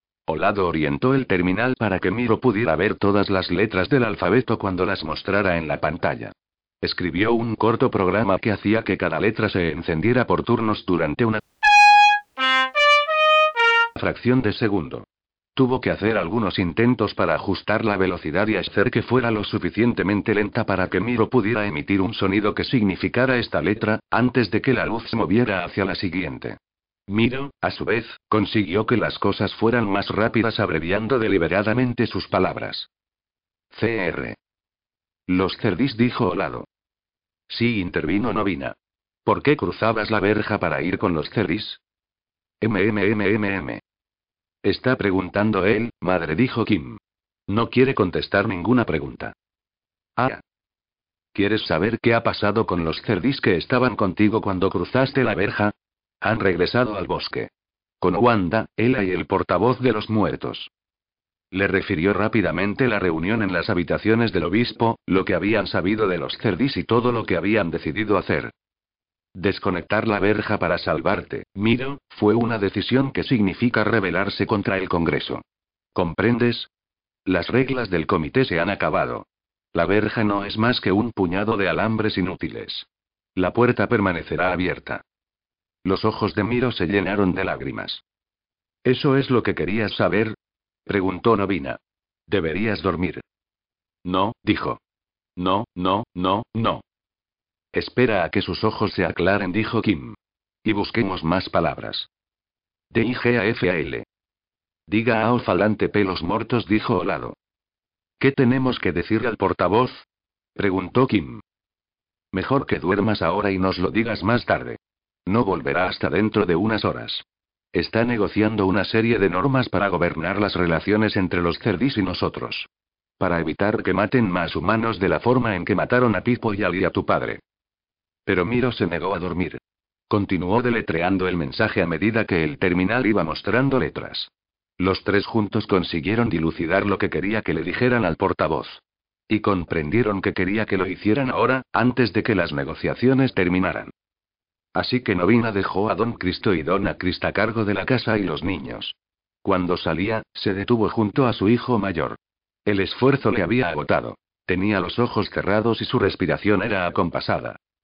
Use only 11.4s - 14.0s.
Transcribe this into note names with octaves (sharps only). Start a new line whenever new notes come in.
G#5
C4
D5
D#5
A#4